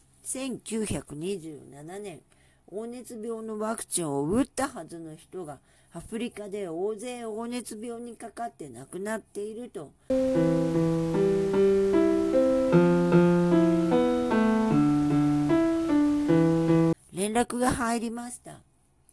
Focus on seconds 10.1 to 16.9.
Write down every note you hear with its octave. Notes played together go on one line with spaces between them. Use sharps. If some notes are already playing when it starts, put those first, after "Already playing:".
Already playing: C4
E3
E3
G3
G3
E4
C4
F3
F3
E4
B3
A3
D3
D3
E4
D4
E3
E3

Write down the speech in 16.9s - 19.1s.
連絡が入りました。